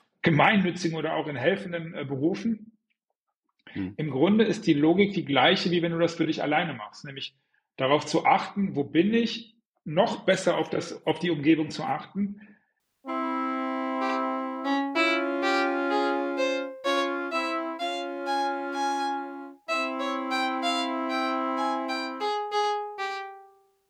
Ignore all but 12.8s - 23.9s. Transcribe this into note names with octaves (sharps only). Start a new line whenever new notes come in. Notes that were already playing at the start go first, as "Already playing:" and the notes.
C4 E4
G4
C#4
C#4 E4 F4
G4
G#4
C5
C#4 F4 C#5
C4 E4 E5
C#4 F4 F5
G#5
G#5
C4 E4 E5
C#5
G5
F5
G5
G#5
G5
G#4
G#4
G4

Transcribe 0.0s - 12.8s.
gemeinnützigen oder auch in helfenden äh, Berufen. Hm. Im Grunde ist die Logik die gleiche, wie wenn du das für dich alleine machst, nämlich darauf zu achten, wo bin ich, noch besser auf das, auf die Umgebung zu achten,